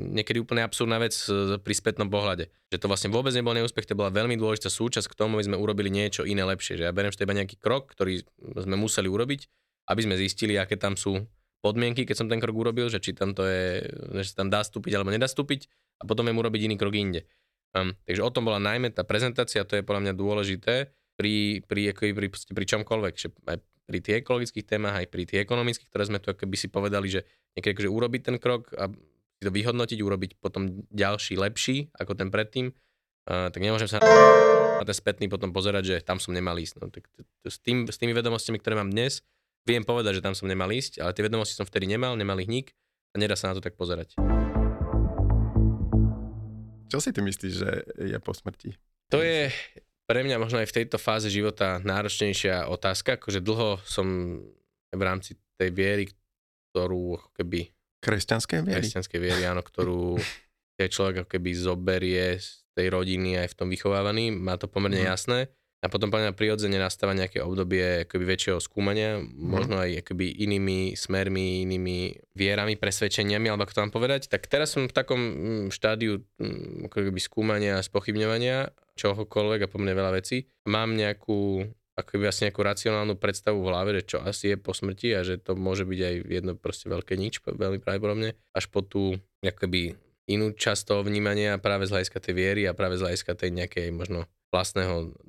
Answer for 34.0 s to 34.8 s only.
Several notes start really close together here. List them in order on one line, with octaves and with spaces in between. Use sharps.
A3 C5 A#4 D5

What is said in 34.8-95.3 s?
na ten spätný potom pozerať, že tam som nemal ísť. No, tak to, to, s, tým, s tými vedomostiami, ktoré mám dnes, viem povedať, že tam som nemal ísť, ale tie vedomosti som vtedy nemal, nemal ich nik a nedá sa na to tak pozerať. Čo si ty myslíš, že je po smrti? To je pre mňa možno aj v tejto fáze života náročnejšia otázka, akože dlho som v rámci tej viery, ktorú ako keby... Kresťanskej viery? Kresťanskej viery, áno, ktorú človek ako keby zoberie z tej rodiny aj v tom vychovávaný, má to pomerne mm. jasné. A potom podľa mňa prirodzene nastáva nejaké obdobie akoby väčšieho skúmania, mm. možno aj akoby inými smermi, inými vierami, presvedčeniami, alebo ako to mám povedať. Tak teraz som v takom mm, štádiu mm, akoby skúmania a spochybňovania čohokoľvek a pomerne veľa vecí. Mám nejakú akoby asi nejakú racionálnu predstavu v hlave, že čo asi je po smrti a že to môže byť aj jedno proste veľké nič, veľmi pravdepodobne, až po tú akoby inú časť toho vnímania práve z hľadiska tej viery a práve z hľadiska tej nejakej možno vlastného